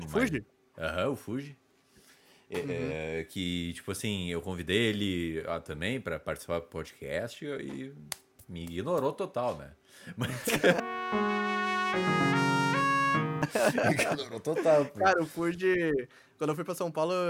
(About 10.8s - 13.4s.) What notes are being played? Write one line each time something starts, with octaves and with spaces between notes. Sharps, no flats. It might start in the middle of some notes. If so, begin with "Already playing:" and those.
Already playing: A#3 F#4
G#3
F#3 G#4
D#3
C#3
A#4
C#5
D#3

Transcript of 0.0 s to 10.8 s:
É o Fuji. Aham, uhum, o Fuji. É, uhum. É, que, tipo assim, eu convidei ele ah, também para participar do podcast e me ignorou total, né? Mas